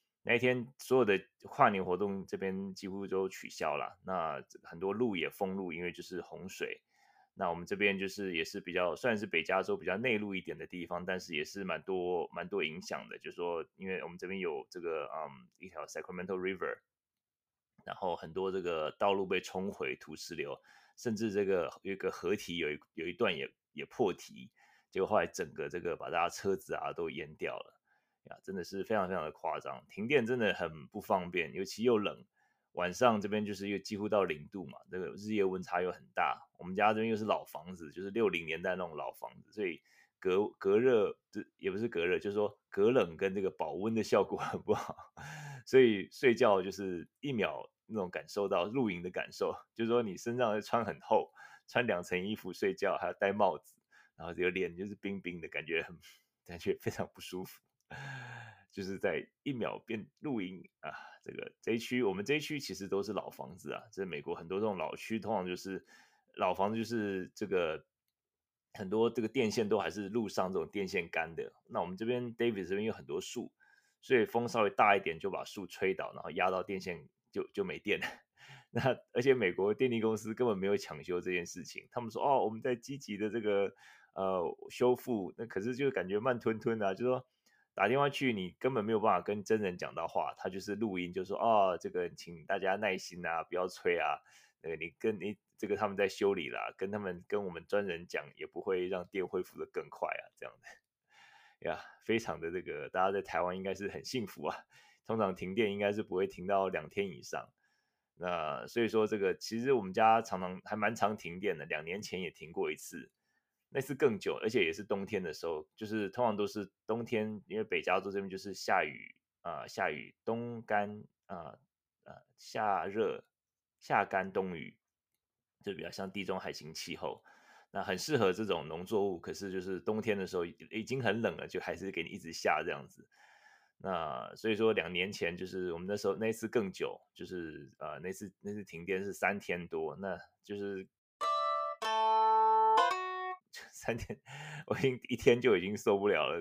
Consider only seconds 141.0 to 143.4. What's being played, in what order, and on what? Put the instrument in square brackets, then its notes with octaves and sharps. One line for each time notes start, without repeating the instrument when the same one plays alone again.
[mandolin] D5 E5
A3 A4
F4 B4 C5
F#4